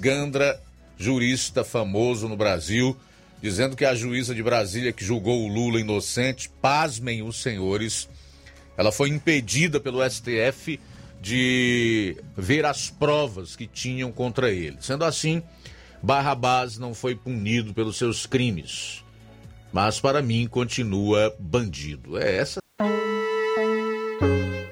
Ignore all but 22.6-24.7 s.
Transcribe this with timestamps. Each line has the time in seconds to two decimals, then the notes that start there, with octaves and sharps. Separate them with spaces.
22.80 G#3 A4 B5
23.57 A3
24.21 F#2 C#4 G#4 C5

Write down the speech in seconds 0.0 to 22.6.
Gandra, jurista famoso no Brasil, dizendo que a juíza de Brasília que julgou o Lula inocente, pasmem os senhores, ela foi impedida pelo STF de ver as provas que tinham contra ele. Sendo assim, Barrabás não foi punido pelos seus crimes, mas para mim continua bandido. É essa